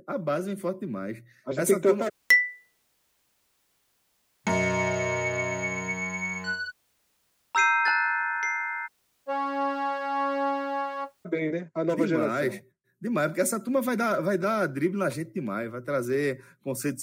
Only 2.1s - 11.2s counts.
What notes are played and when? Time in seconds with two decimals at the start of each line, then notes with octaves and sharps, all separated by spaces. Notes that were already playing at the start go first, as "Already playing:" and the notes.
2.30 B6
4.47 F#2 B2 C#7
6.44 F#6
7.55 A#5 E6 G6 C7 D#7
7.85 A5 F#6 A6
8.43 C7
9.28 C#4 C#5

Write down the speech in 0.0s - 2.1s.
A base vem forte demais. A gente Essa tem que turma...